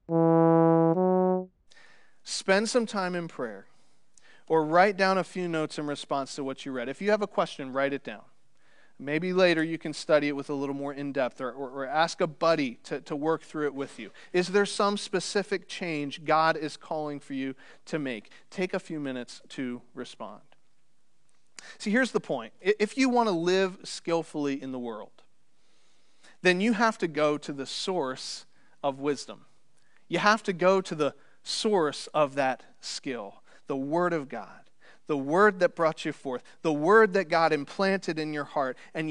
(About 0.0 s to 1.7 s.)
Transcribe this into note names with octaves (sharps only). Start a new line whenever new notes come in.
E3
F#3